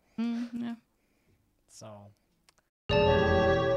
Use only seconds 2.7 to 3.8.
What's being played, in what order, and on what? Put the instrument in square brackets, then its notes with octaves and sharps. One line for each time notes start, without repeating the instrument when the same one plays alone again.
[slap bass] E1 F2 [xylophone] G#4 D5 A5
[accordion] A2 G4 [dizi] C#5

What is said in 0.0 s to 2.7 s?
Mm, yeah. So,